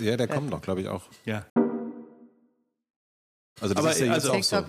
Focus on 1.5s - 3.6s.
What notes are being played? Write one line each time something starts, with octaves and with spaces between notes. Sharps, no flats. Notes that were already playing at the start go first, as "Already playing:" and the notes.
A#3 B3 D4 D#4 G4 B4